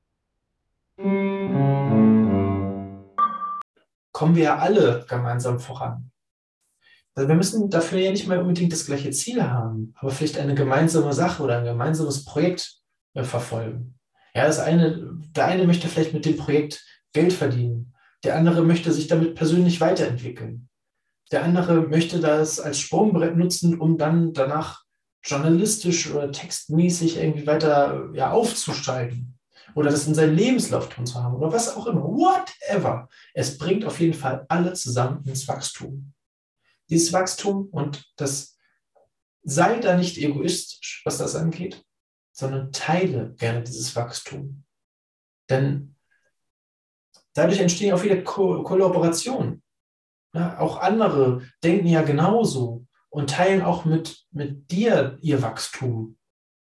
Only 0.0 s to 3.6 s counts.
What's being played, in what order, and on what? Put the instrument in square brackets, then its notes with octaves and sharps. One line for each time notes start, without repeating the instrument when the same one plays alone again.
[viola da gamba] G3
C#3
A2
G2
[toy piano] D6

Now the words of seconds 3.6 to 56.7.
kommen wir ja alle gemeinsam voran. Wir müssen dafür ja nicht mal unbedingt das gleiche Ziel haben, aber vielleicht eine gemeinsame Sache oder ein gemeinsames Projekt äh, verfolgen. Ja, das eine, der eine möchte vielleicht mit dem Projekt Geld verdienen, der andere möchte sich damit persönlich weiterentwickeln. Der andere möchte das als Sprungbrett nutzen, um dann danach journalistisch oder textmäßig irgendwie weiter ja, aufzusteigen oder das in seinem Lebenslauf drin zu haben oder was auch immer. Whatever. Es bringt auf jeden Fall alle zusammen ins Wachstum. Dieses Wachstum und das sei da nicht egoistisch, was das angeht, sondern teile gerne dieses Wachstum. Denn dadurch entstehen auch wieder Ko Kollaborationen. Ja, auch andere denken ja genauso und teilen auch mit, mit dir ihr Wachstum.